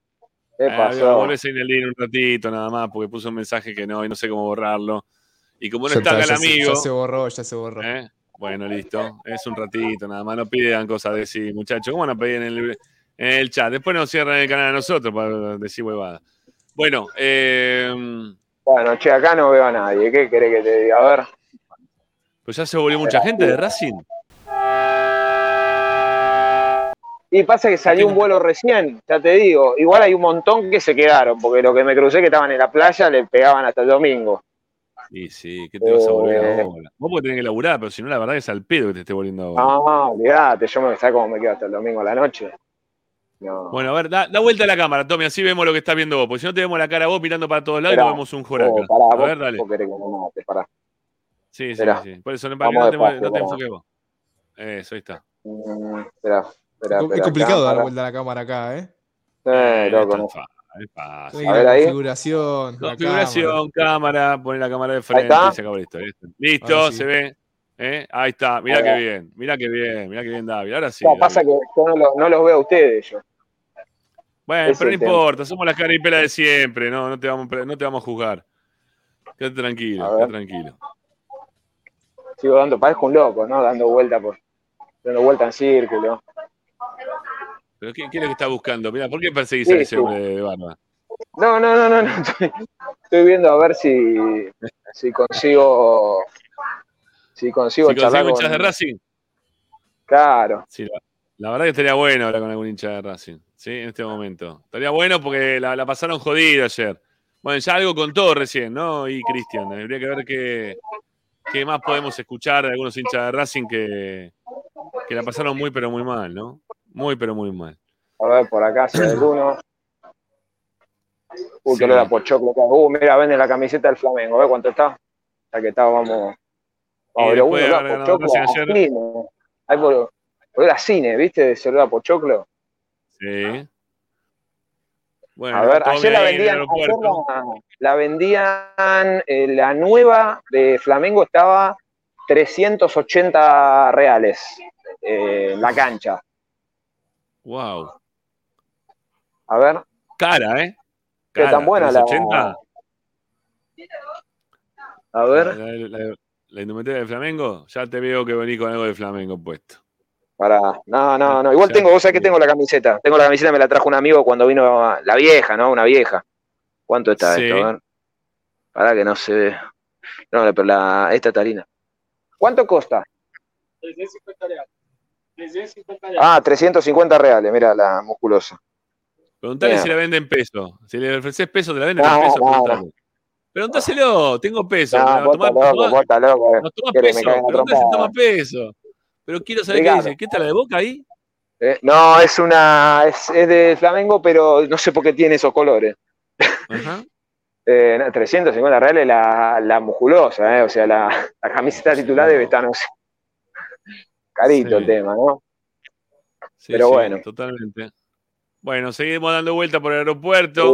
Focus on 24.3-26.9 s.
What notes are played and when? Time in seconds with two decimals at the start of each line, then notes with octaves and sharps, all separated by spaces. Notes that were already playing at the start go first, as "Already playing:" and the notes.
24.48 G4 E5 G5 G#5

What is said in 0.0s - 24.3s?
¿Qué Eh, pasó? volvés a Inelín un ratito nada más, porque puso un mensaje que no, y no sé cómo borrarlo. Y como no Ya está acá el se- amigo, ya se borró, ya se borró. ¿eh? bueno, listo, es un ratito nada más, no pidan cosas de sí, muchachos. ¿Cómo van a pedir en el, en el chat? Después nos cierran el canal a nosotros para decir huevadas. Bueno, eh, Bueno, che, acá no veo a nadie. ¿Qué querés que te diga? A ver. pues ya se volvió mucha gente de Racing.